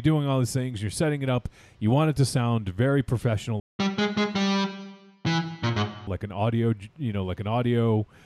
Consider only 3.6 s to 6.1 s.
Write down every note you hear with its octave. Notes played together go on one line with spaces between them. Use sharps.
G3
G#3
G#3
G3
E3
A#2
G#2